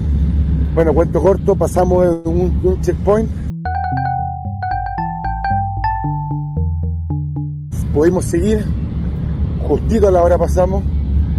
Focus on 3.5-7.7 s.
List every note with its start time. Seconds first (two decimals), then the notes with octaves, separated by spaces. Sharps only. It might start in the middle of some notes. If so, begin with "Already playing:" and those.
Already playing: E3
3.65 E2 F#5
3.75 G5
3.84 F#5
3.92 C3
3.97 G5
4.05 F#5
4.19 E2
4.45 G2
4.63 F#5
4.71 A1 G5
4.86 G5
4.98 E3 A5
5.24 A1 G5
5.44 G5
5.51 G2
5.77 A1
5.84 A5
6.04 D3
6.31 D3
6.57 E2
6.83 E2
7.10 D3
7.36 D3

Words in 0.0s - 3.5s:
Bueno, cuento corto, pasamos un, un checkpoint,